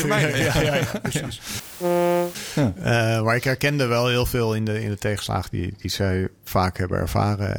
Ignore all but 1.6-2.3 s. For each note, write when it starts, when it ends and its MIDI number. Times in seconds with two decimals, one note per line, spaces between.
1.81 2.25 53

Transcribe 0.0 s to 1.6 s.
Voor mij, ja, ja, ja, precies.